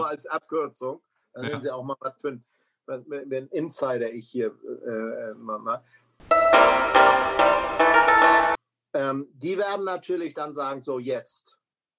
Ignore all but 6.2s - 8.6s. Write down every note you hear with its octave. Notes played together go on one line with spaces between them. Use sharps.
E5
C3 G3 A#3
C3 G3 A#3
C3 G3
E3 A3
A#4
A4
E3 A3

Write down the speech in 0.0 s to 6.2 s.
als Abkürzung. Dann ja. sehen Sie auch mal, was für ein, wenn Insider ich hier äh, mal.